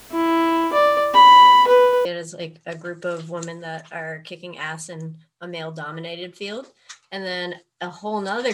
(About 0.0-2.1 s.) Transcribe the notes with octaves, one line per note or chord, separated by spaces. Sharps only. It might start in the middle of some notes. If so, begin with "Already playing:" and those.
E4
D5
B5
B4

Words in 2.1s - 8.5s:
it as like a group of women that are kicking ass in a male dominated field. And then a whole nother